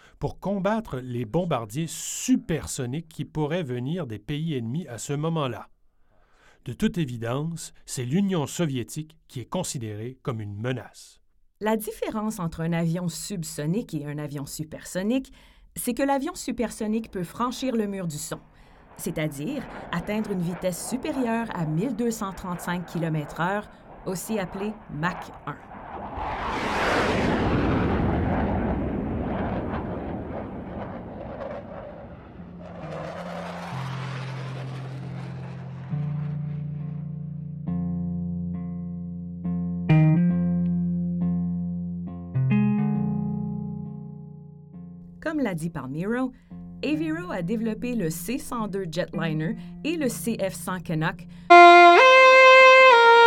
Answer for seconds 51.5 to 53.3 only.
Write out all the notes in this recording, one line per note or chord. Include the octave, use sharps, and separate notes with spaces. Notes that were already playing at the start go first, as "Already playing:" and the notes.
Already playing: F4
C5
A#4